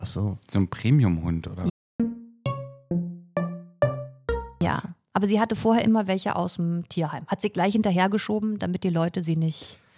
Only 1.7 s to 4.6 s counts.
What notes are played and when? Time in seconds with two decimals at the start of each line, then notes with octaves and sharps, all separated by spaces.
2.00 A#3
2.46 C3 C#5
2.91 F3
3.37 F3 D5
3.82 C3 D5
4.29 C2 A#4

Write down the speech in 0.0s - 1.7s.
Ach so. So ein Premium-Hund oder was?